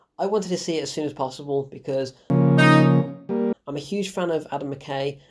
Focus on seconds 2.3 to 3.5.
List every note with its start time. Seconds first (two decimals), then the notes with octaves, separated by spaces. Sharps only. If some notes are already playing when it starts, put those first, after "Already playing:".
Already playing: C#3 F3 A#3 C#4
2.58 D#4
3.29 G3 A#3